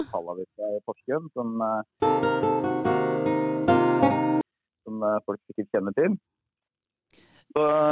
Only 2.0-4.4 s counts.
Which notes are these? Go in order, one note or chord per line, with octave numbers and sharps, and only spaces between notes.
C3 D#3 A#3 A4
A#4
A4
F#4
C3 D#3 A#3 F#4
D#4
C3 D#3 A#3 F4
C#4
D#4